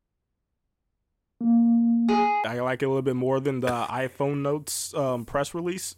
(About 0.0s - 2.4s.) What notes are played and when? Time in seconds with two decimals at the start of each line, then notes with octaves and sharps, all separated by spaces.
1.41 A#3
2.08 G#4